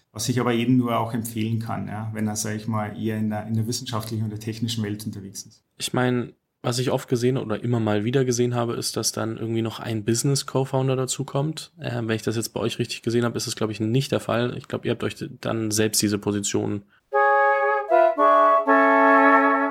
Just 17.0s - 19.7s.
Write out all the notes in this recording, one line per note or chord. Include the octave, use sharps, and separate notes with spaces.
G#4 C#5
F4 B4 E5
D4 G#4 E5 C#6
C#4 A4 E5 A5